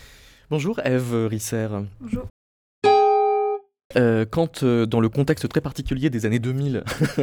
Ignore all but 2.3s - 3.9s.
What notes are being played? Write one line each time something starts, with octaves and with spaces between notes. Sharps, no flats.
G#4 G5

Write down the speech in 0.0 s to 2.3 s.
Bonjour Eve Risser. Bonjour.